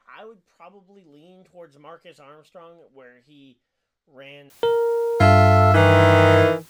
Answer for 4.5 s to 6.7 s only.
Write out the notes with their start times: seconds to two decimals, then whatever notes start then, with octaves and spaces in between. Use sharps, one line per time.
4.63 A#4
5.20 G2 F4 A4 E5
5.74 D#3 E3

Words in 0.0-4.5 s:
I would probably lean towards Marcus Armstrong, where he ran